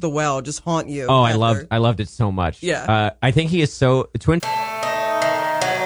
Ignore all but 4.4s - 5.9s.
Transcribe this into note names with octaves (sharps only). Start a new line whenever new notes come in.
A3
D#4
D#3
F#3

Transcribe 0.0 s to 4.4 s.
the well just haunt you? Oh, I loved I loved it so much. Yeah. Uh, I think he is so Twin